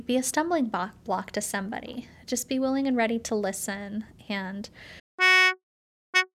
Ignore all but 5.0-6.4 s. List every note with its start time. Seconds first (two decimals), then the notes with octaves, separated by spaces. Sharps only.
5.20 F#4
6.15 F#4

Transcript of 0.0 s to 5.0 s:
be a stumbling block block to somebody. Just be willing and ready to listen and